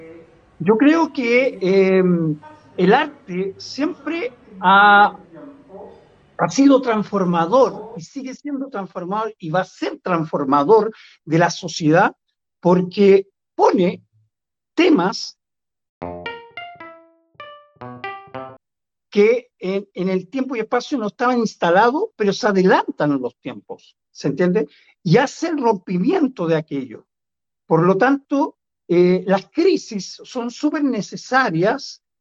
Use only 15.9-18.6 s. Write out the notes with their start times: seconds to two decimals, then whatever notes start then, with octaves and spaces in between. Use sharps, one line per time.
16.02 F2
16.26 A#4
16.57 F5
16.80 E4
17.40 D5
17.81 B2
18.04 G4
18.34 C3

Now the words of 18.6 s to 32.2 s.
que en, el tiempo y espacio no estaban instalados, pero se adelantan en los tiempos, ¿se entiende? Y hace el rompimiento de aquello. Por lo tanto, eh, las crisis son súper necesarias